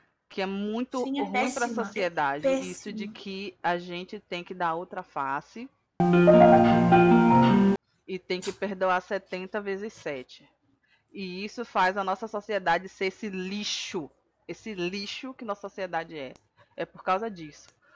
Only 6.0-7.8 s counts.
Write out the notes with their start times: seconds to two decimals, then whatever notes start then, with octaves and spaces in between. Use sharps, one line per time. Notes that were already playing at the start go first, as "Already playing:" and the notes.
Already playing: F3 G5
6.13 F4
6.27 D#5
6.33 A#3
6.40 F5
6.52 A#2 G5
6.72 F3
6.92 F4 G5
7.11 A#3
7.30 C3 A#5
7.50 G3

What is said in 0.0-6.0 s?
que é muito Sim, é ruim para a sociedade. Isso de que a gente tem que dar outra face